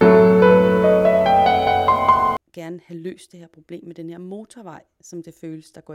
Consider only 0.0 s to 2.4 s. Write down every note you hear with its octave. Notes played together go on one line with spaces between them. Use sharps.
A2 F#3 A3 A4
B4
D#5
E5
G5
F#5
F#5
C6
C6